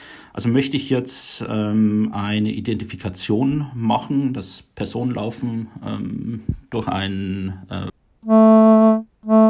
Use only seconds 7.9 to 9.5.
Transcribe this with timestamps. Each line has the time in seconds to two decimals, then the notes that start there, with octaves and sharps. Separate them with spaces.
8.25 A3
9.26 A3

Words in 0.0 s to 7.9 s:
Also möchte ich jetzt ähm, eine Identifikation machen, dass Personen laufen ähm, durch einen äh,